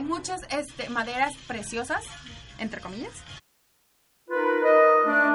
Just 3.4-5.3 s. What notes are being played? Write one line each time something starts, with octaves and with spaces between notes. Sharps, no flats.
D#4 F4 A#4 B4
A#4 D#5
A3 D4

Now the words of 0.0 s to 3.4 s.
muchas este, maderas preciosas, entre comillas,